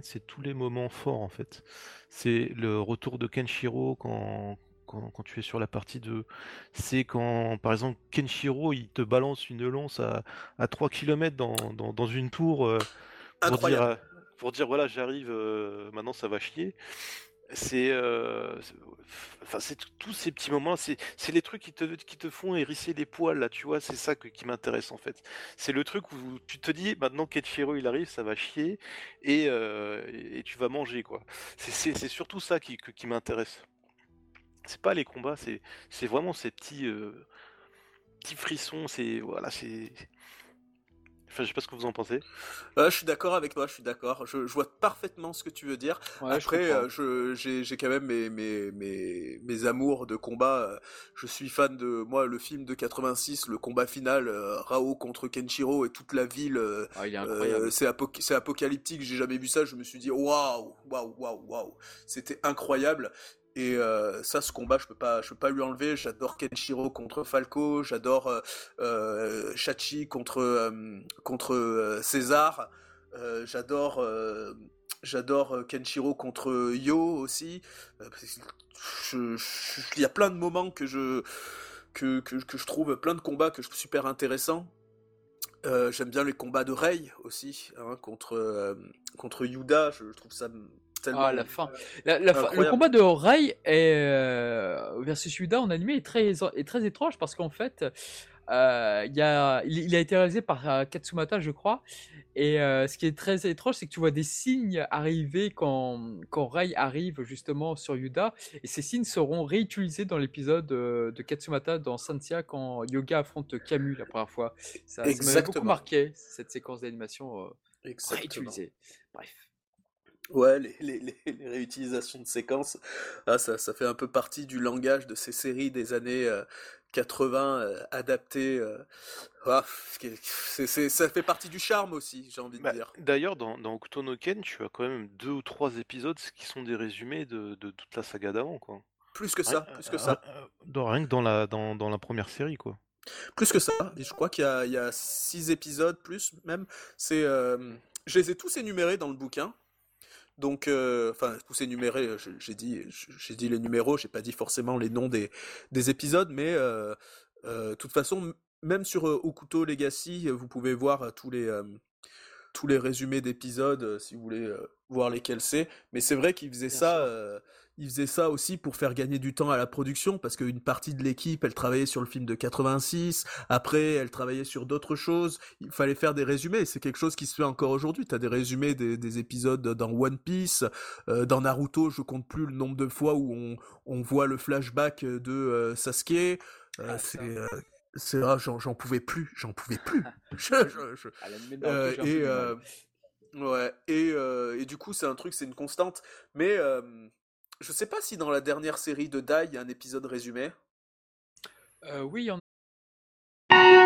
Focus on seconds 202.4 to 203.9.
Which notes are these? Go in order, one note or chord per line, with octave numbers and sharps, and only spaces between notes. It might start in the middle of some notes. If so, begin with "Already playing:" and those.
F#4 A#5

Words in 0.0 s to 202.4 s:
c'est tous les moments forts en fait. C'est le retour de Kenshiro quand, quand, tu es sur la partie 2. C'est quand, par exemple, Kenshiro, il te balance une lance à, à 3 km dans, dans, dans une tour euh, pour, dire, euh, pour dire, voilà, j'arrive, euh, maintenant ça va chier. C'est, enfin, c'est tous ces petits moments, c'est, les trucs qui te, qui te font hérisser les poils là, tu vois, c'est ça qui m'intéresse en fait. C'est le truc où tu te dis, maintenant Kenshiro il arrive, ça va chier et, et, tu vas manger quoi. C'est, c'est, surtout ça qui, qui m'intéresse c'est pas les combats, c'est c'est vraiment ces petits euh, petits frissons, c'est voilà, c'est Enfin, je sais pas ce que vous en pensez. Euh, je suis d'accord avec toi, je suis d'accord. Je, je, vois parfaitement ce que tu veux dire. Après, je j'ai j'ai quand même mes, mes mes mes amours de combat. Je suis fan de moi le film de 86, le combat final euh, Rao contre Kenshiro et toute la ville. Euh, ah, il est incroyable. c'est c'est apocalyptique. J'ai jamais vu ça. Je me suis dit waouh waouh waouh waouh. C'était incroyable. Et euh, ça, ce combat, je peux pas, je peux pas lui enlever. J'adore Kenshiro contre Falco, j'adore euh, euh Shachi contre euh, contre César, j'adore j'adore Kenshiro contre Yo aussi. Il y a plein de moments que je que, que, que je trouve plein de combats que je trouve super intéressants. J'aime bien les combats de Rei aussi hein, contre contre Yuda. Je trouve ça ah, la fin. Le combat de Rai est, euh, versus Yuda en animé est très, est très étrange parce qu'en fait, euh, il, a, il, a été réalisé par euh, Katsumata, je crois. Et euh, ce qui est très étrange, c'est que tu vois des signes arriver quand, quand Ray arrive justement sur Yuda. Et ces signes seront réutilisés dans l'épisode de Katsumata dans Sansia quand Yoga affronte Camus la première fois. Ça, ça m'avait beaucoup marqué, cette séquence d'animation réutilisée. Bref. Ouais, les, les, les, réutilisations de séquences, ah, ça, ça fait un peu partie du langage de ces séries des années 80 euh, euh, adaptées. Euh, ah, c'est, ça fait partie du charme aussi, j'ai envie de bah, dire. D'ailleurs, dans, dans Ken, tu as quand même deux ou trois épisodes qui sont des résumés de, de toute la saga d'avant, quoi. Plus que ça, plus que ça. Dans, rien que dans la, dans, dans la première série, quoi. Plus que ça. Et je crois qu'il y a, il y a six épisodes, plus même. C'est, je les ai tous énumérés dans le bouquin. Donc, euh, enfin, tous ces numérés, j'ai dit, j'ai dit les numéros, j'ai pas dit forcément les noms des, des épisodes, mais euh, euh, de toute façon, même sur Okuto Legacy, vous pouvez voir tous les tous les résumés d'épisodes si vous voulez voir lesquels c'est. Mais c'est vrai qu'il faisait ça, euh, il faisait ça aussi pour faire gagner du temps à la production parce qu'une partie de l'équipe, elle travaillait sur le film de 86. Après, elle travaillait sur d'autres choses. Il fallait faire des résumés. C'est quelque chose qui se fait encore aujourd'hui. T'as des résumés des, des, épisodes dans One Piece, dans Naruto. Je compte plus le nombre de fois où on, on voit le flashback de Sasuke. Ah, c'est c'est là, j'en pouvais plus, j'en pouvais plus. Euh, et euh, ouais, et, euh, et du coup, c'est un truc, c'est une constante. Mais je sais pas si dans la dernière série de Dai, il y a un épisode résumé. oui, il y en